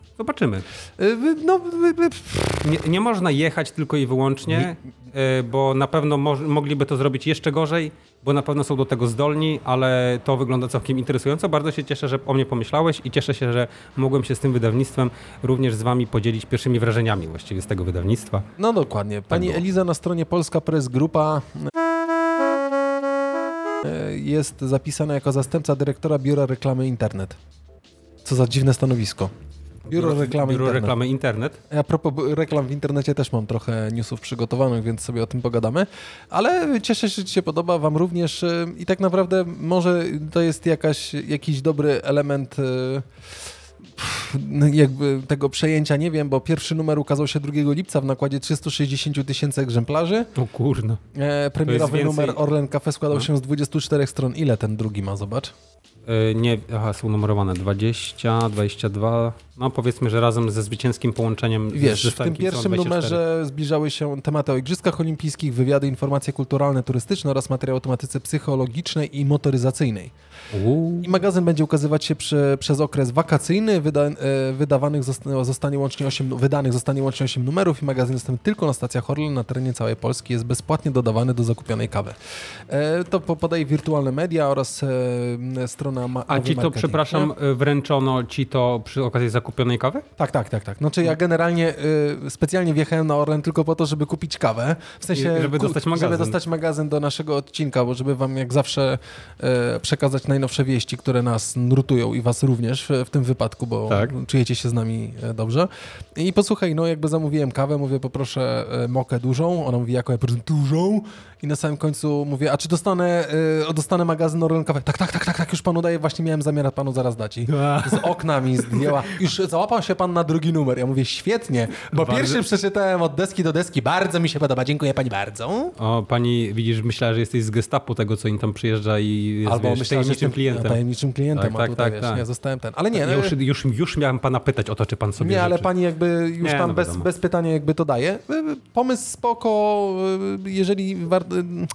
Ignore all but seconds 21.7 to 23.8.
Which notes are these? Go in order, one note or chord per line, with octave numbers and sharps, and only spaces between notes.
E4
E4
C#4
C#4
C#4
E4
G#4